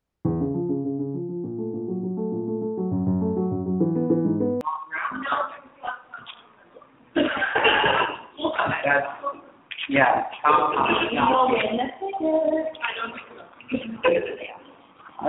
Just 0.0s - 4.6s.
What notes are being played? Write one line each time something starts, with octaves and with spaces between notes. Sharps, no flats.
E2
C#3
F3
C#3
C#3
C#3
F3
F3
A#2
A3
A#2
F#3
F#3
A3
A#2
A3
A3
F#3
F#2
F#2
A3
F#3
F#2
F#3
E3
B3
E3
G#2
B3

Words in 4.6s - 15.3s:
walk around? That's, yeah. Um. I